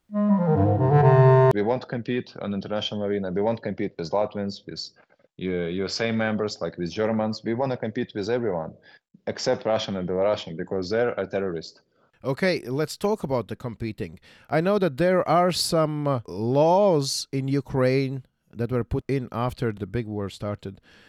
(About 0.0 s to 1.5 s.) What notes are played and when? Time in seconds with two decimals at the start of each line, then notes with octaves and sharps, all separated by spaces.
0.11 G#3
0.30 G3
0.38 F3
0.47 D#3
0.56 G2
0.65 G#2
0.78 C3
0.90 D3
1.02 C3